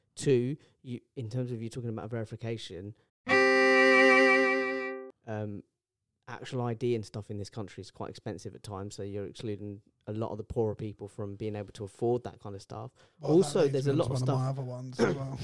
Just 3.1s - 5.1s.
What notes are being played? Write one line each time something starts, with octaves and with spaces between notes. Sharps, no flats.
C4 G4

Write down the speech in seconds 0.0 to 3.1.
two, you in terms of you talking about verification,